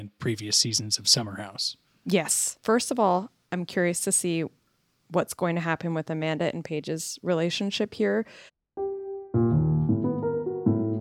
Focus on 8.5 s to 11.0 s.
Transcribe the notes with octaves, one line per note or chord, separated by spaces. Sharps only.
G4
A#2
D#2
A2
B3
A#4
F#4
A2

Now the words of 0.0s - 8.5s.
in previous seasons of Summer House. Yes. First of all, I'm curious to see what's going to happen with Amanda and Paige's relationship here.